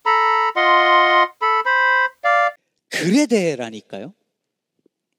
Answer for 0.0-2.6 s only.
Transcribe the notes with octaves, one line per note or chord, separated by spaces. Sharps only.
A4 A#5 B5
F4 D#5 F#5 C6
A4 B5
C5 B5
D5 F5